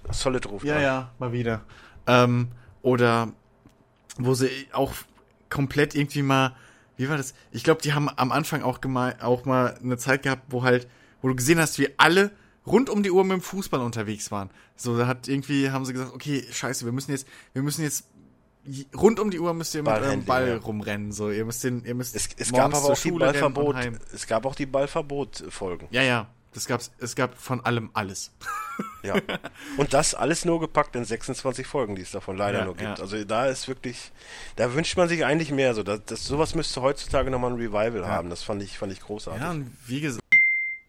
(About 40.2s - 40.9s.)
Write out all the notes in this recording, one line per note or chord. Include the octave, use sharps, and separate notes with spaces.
C7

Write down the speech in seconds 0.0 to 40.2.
Solid ruft Ja, an. ja, mal wieder. Ähm, oder wo sie auch komplett irgendwie mal, wie war das? Ich glaube, die haben am Anfang auch, auch mal eine Zeit gehabt, wo halt, wo du gesehen hast, wie alle rund um die Uhr mit dem Fußball unterwegs waren. So, da hat irgendwie, haben sie gesagt, okay, scheiße, wir müssen jetzt, wir müssen jetzt rund um die Uhr müsst ihr mit eurem Ball ja. rumrennen. So, ihr müsst den, ihr müsst es, es gab aber auch die Ballverbot. Es gab auch die Ballverbot-Folgen. Ja, ja. Das gab's, es gab von allem alles. ja. Und das alles nur gepackt in 26 Folgen, die es davon leider ja, nur gibt. Ja. Also da ist wirklich, da wünscht man sich eigentlich mehr. So, das, das, sowas müsste heutzutage nochmal ein Revival ja. haben. Das fand ich, fand ich großartig. Ja, und wie gesagt.